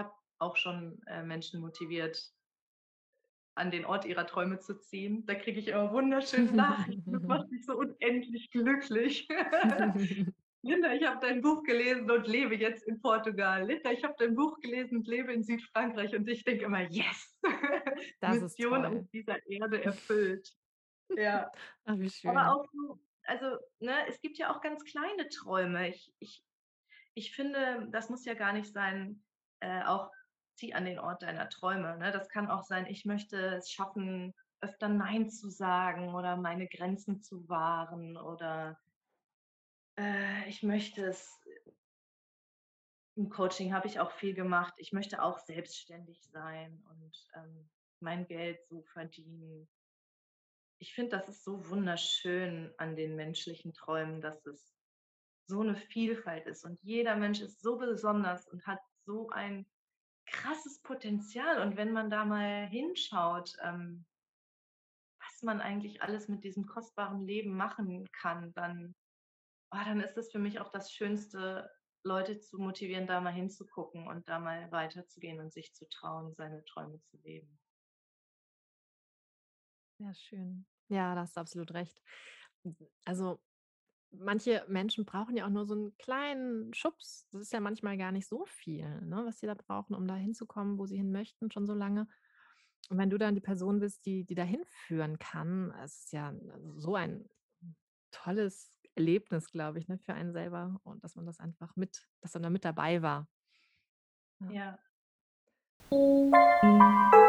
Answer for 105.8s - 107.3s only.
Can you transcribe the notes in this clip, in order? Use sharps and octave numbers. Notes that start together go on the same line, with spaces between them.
C#4
D5 F5 C6 A6 C7
G#3
B5 C6 D6 G6
A4 B4 G#5 E6 B6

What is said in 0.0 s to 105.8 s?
habe auch schon äh, Menschen motiviert, an den Ort ihrer Träume zu ziehen. Da kriege ich immer wunderschöne Nachrichten. Das macht mich so unendlich glücklich. Linda, ich habe dein Buch gelesen und lebe jetzt in Portugal. Linda, ich habe dein Buch gelesen und lebe in Südfrankreich. Und ich denke immer, yes! Das Mission auf dieser Erde erfüllt. Ja. Ach, wie schön. Aber auch so also ne, es gibt ja auch ganz kleine Träume. Ich, ich, ich finde, das muss ja gar nicht sein, äh, auch zieh an den Ort deiner Träume. Ne? Das kann auch sein, ich möchte es schaffen, öfter Nein zu sagen oder meine Grenzen zu wahren oder äh, ich möchte es. Im Coaching habe ich auch viel gemacht. Ich möchte auch selbstständig sein und ähm, mein Geld so verdienen ich finde, das ist so wunderschön an den menschlichen Träumen, dass es so eine Vielfalt ist und jeder Mensch ist so besonders und hat so ein krasses Potenzial. Und wenn man da mal hinschaut, ähm, was man eigentlich alles mit diesem kostbaren Leben machen kann, dann, oh, dann ist das für mich auch das Schönste, Leute zu motivieren, da mal hinzugucken und da mal weiterzugehen und sich zu trauen, seine Träume zu leben. Ja, schön. Ja, da hast du absolut recht. Also manche Menschen brauchen ja auch nur so einen kleinen Schubs. Das ist ja manchmal gar nicht so viel, ne, was sie da brauchen, um da hinzukommen, wo sie hin möchten, schon so lange. Und wenn du dann die Person bist, die die da hinführen kann, es ist ja also so ein tolles Erlebnis, glaube ich, ne, für einen selber und dass man das einfach mit dass man da mit dabei war. Ja. Ja.